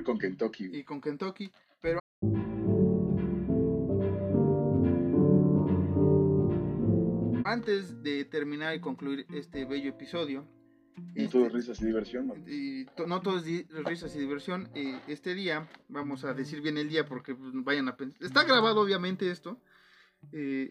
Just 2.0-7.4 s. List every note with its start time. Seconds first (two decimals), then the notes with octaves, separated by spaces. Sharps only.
2.22 A1
2.64 G2 D3 F#3 A3
3.05 C#2
3.47 C3 E3 A3
3.89 G2
4.30 D3 G3 A#3
4.71 F2
5.13 D3 F#3
5.55 F#2
5.96 D3 G3
6.38 A#1
6.79 A2 F3 A#3
7.21 B2